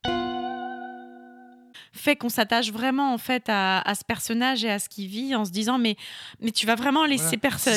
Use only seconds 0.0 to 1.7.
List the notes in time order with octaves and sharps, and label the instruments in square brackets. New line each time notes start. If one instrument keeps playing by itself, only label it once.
[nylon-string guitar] B3 F4 [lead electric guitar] F#5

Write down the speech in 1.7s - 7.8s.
fait qu'on s'attache vraiment en fait à, à ce personnage et à ce qu'il vit, en se disant mais mais tu vas vraiment laisser Voilà.